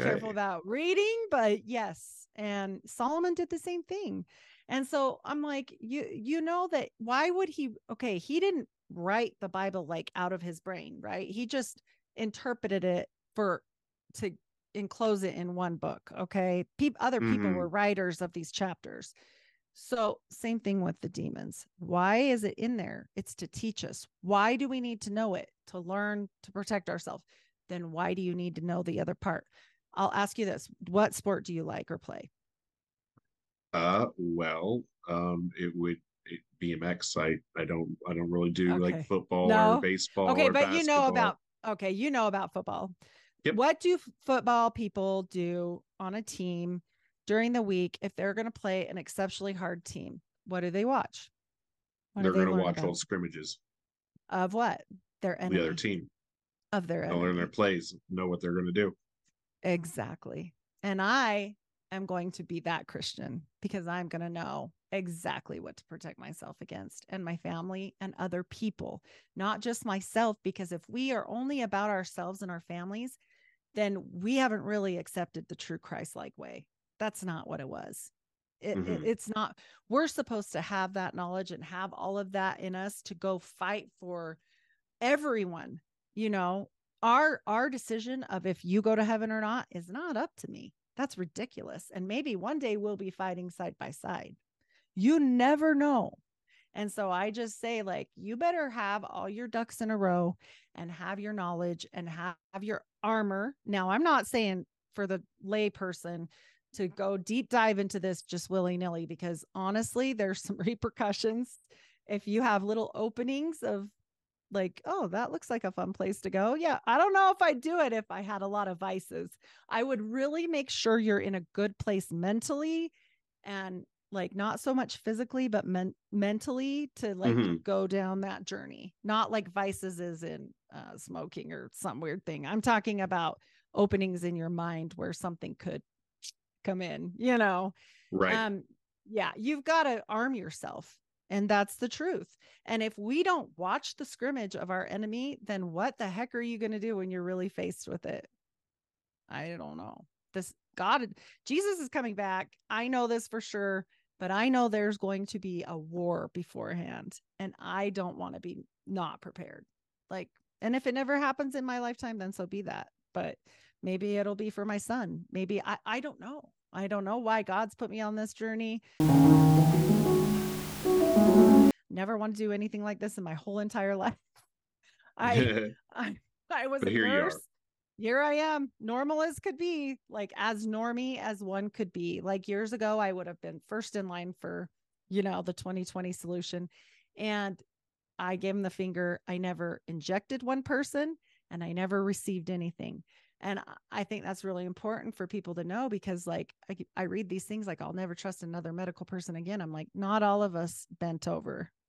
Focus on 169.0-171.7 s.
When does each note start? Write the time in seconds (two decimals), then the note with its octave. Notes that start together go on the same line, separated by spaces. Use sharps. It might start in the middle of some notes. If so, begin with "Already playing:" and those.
Already playing: D#3
169.08 C#3
169.24 D#3
169.57 E3
169.73 F#3
169.89 G#3
170.05 F#4
170.85 F#4
171.00 E4
171.16 G#3
171.27 F#3
171.34 G#3
171.38 A3
171.48 C#4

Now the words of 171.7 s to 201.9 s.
Never want to do anything like this in my whole entire life. I, I I was but a nurse. Here I am, normal as could be, like as normy as one could be. Like years ago, I would have been first in line for, you know, the 2020 solution. And I gave him the finger. I never injected one person and I never received anything. And I think that's really important for people to know because, like, I, I read these things like, I'll never trust another medical person again. I'm like, not all of us bent over,